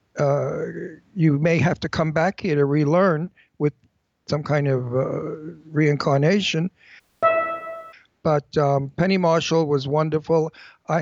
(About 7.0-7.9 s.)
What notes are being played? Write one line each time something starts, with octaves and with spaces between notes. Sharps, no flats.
E5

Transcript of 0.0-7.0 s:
uh, you may have to come back here to relearn with some kind of uh, reincarnation.